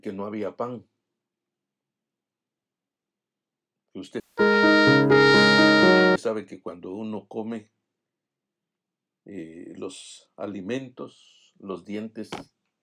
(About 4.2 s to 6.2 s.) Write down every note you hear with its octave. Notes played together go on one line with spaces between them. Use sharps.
G#3 A#4
D#4
C#3
G#4 A#4
G#3
D#4
F#3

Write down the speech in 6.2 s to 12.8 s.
sabe que cuando uno come eh, los alimentos, los dientes,